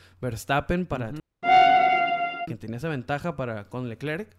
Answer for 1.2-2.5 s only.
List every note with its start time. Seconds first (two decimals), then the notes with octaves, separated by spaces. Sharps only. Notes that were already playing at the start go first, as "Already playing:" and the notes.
1.44 F5 F#5
1.78 F5